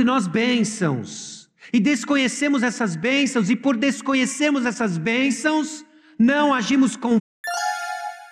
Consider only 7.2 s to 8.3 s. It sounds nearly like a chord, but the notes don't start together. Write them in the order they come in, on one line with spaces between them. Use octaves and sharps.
A6 F5 F6 F#5 G#5